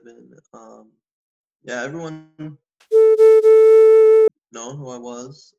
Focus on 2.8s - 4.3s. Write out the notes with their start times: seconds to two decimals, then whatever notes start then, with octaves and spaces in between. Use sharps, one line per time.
2.92 A4
3.18 A4
3.43 A4